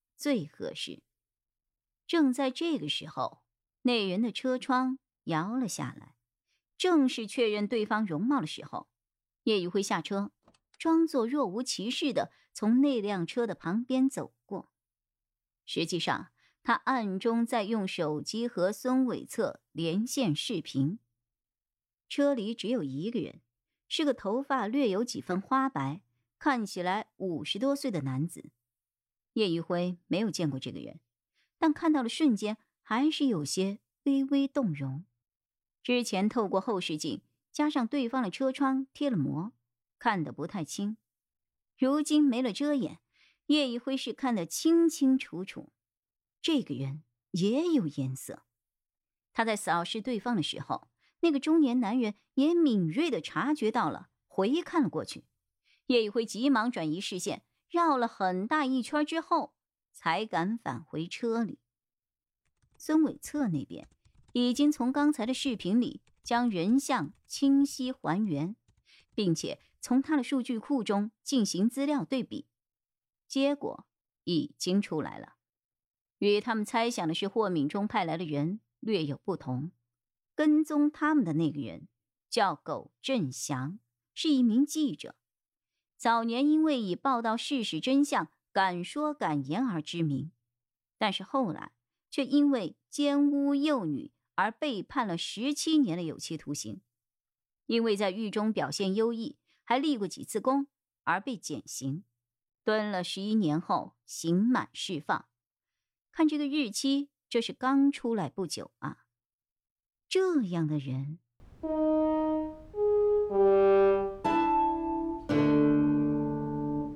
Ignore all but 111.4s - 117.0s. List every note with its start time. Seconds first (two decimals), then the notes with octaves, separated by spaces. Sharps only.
111.64 D#4
112.75 G#4
113.31 G3
114.24 D4 E4 A5
115.29 D#2 D3 A3 D4